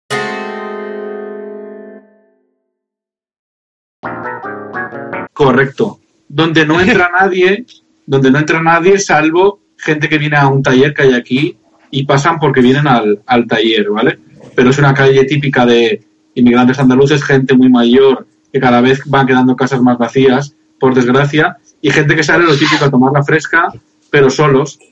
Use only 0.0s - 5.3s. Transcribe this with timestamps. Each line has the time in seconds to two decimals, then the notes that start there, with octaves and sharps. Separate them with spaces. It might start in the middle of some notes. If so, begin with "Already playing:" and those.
0.11 G#3 A3 C4 F#4
4.03 A#1 E2 C4 D#4 F4
4.23 B2 A4 B4 A#5
4.43 G#2 C#3 G4 G5
4.73 E2 A#2 F#4 G#5
4.92 A#2 C#3
5.13 F2 A2 F#3 A#3 D4